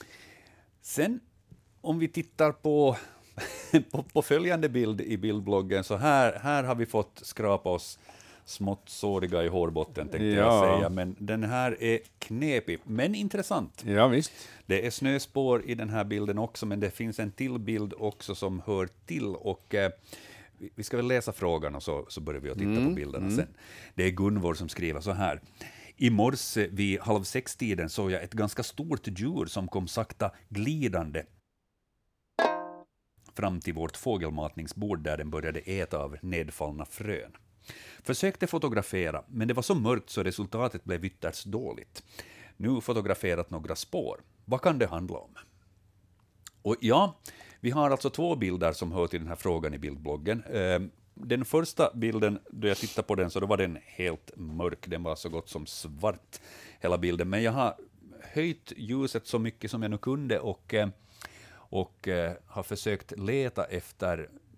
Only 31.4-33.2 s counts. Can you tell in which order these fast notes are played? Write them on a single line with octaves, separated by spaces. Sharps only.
E4 F3 D#4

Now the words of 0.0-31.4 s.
Sen om vi tittar på, på, på följande bild i bildbloggen, så här, här har vi fått skrapa oss smått såriga i hårbotten, tänkte jag Ja. säga. Men den här är knepig, men intressant. Ja, visst. Det är snöspår i den här bilden också, men det finns en till bild också som hör till. Och, eh, vi- ska väl läsa frågan och så, så börjar vi att titta på bilderna sen. Det är Gunvor som skriver så här. I morse vid halv sex-tiden såg jag ett ganska stort djur som kom sakta glidande